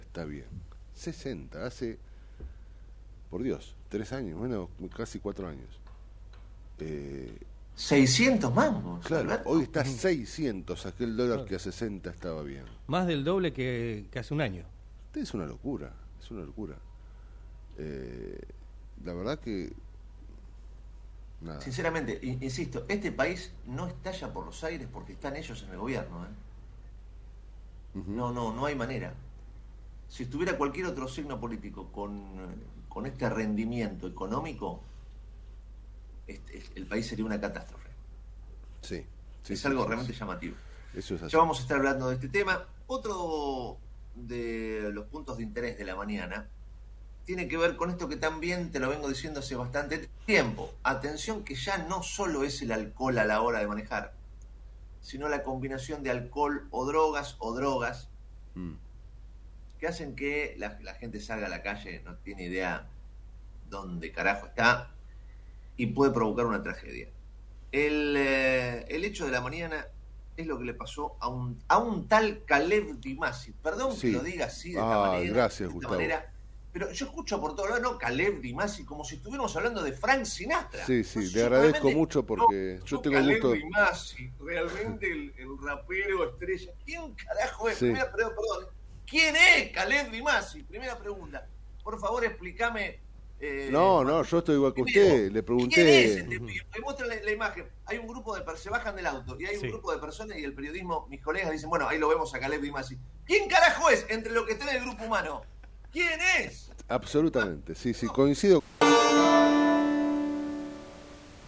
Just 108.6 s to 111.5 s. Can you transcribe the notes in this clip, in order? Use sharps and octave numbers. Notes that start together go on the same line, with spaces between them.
A#3 D4
F#3 A3 E4